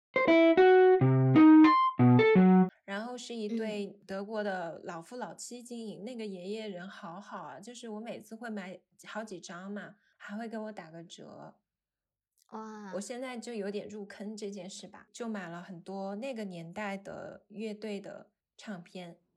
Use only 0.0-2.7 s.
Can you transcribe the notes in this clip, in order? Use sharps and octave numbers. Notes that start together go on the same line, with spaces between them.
C5
E4
F#4
C3
D#4
C6
B2
A4
F#3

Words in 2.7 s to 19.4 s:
然后是一对德国的老夫老妻经营。那个爷爷人好好啊，就是我每次会买好几张嘛，还会给我打个折。哇！我现在就有点入坑这件事吧，就买了很多那个年代的乐队的唱片。